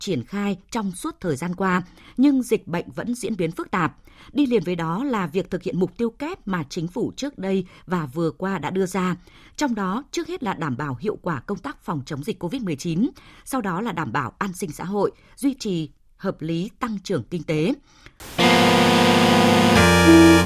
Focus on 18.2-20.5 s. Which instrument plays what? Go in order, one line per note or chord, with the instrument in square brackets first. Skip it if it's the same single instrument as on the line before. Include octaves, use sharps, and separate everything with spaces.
[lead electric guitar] G#2 A#3 [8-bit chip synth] F3 B3
[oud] F2 [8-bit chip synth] A#4 D5 G#5
[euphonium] E4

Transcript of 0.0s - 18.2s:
triển khai trong suốt thời gian qua, nhưng dịch bệnh vẫn diễn biến phức tạp. Đi liền với đó là việc thực hiện mục tiêu kép mà chính phủ trước đây và vừa qua đã đưa ra. Trong đó, trước hết là đảm bảo hiệu quả công tác phòng chống dịch COVID-19, sau đó là đảm bảo an sinh xã hội, duy trì hợp lý tăng trưởng kinh tế.